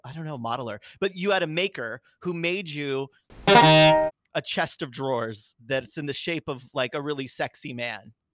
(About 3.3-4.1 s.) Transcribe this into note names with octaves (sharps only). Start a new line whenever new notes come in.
G3
A#3
D#3